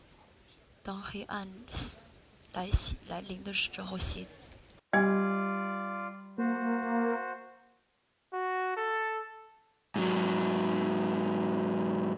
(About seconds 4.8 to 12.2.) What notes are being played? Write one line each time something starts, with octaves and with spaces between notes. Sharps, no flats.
G3 F4 D5 D#5
A#3 F#4 C5
F#4
A4
G#2 F#3